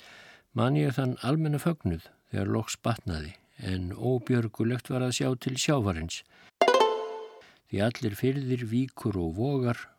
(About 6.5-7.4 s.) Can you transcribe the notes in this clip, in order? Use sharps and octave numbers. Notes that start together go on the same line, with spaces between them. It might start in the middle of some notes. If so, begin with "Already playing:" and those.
F5
B4
C5
A4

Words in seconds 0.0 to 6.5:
Man ég þann almenna fögnuð þegar loks batnaði en óbjörgulegt var að sjá til sjávarins